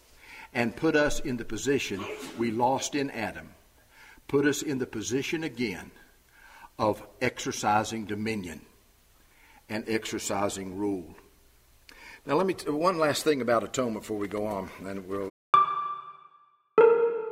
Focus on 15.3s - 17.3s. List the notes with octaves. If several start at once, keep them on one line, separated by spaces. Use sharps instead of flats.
D6
A4 A#4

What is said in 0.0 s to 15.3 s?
and put us in the position we lost in Adam, put us in the position again of exercising dominion and exercising rule. Now, let me t- one last thing about atonement before we go on, and we're,